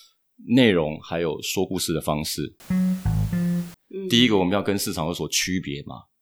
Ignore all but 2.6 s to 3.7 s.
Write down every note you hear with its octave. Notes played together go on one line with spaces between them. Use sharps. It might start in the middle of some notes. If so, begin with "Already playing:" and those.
F#3
G#1
F3